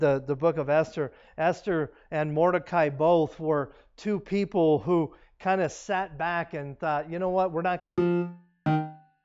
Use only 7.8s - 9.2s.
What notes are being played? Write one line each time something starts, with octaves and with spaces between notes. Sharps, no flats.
F3
D#3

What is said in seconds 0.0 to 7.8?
the, the book of Esther, Esther and Mordecai both were two people who kind of sat back and thought, you know what, we're not